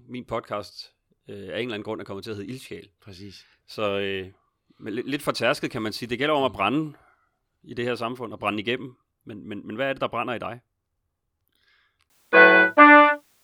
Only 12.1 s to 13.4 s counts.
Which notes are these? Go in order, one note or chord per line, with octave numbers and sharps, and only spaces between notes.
A2 F#3 A3 B4
D4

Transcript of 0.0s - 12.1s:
min podcast øh, af en eller anden grund er kommet til at hedde Ildsjæl. Præcis. Så øh, men lidt, lidt for tærsket, kan man sige. Det gælder om at brænde i det her samfund, og brænde igennem. Men, men, men hvad er det, der brænder i dig?